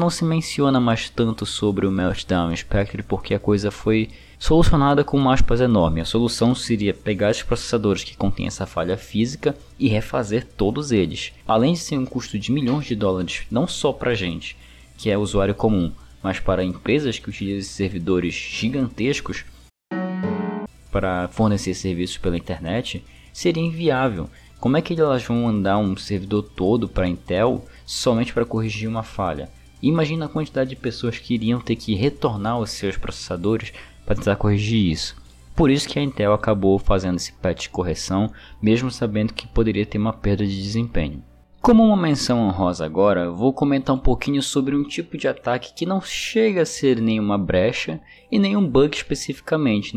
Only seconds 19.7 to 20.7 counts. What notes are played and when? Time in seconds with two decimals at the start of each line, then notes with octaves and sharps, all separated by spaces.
19.91 F#3
20.23 G#3 A3 D4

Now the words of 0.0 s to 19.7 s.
não se menciona mais tanto sobre o Meltdown Spectre porque a coisa foi solucionada com um aspas enorme. A solução seria pegar os processadores que contêm essa falha física e refazer todos eles. Além de ser um custo de milhões de dólares, não só para gente, que é usuário comum, mas para empresas que utilizam servidores gigantescos